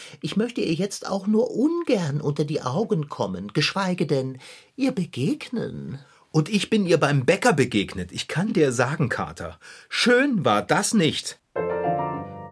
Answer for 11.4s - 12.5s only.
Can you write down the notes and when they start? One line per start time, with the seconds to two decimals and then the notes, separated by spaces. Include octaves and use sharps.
11.56 F2 A4 C5
11.70 A#4 D5
11.84 D3 F3 D5 F5
11.98 A#5 D6
12.13 G2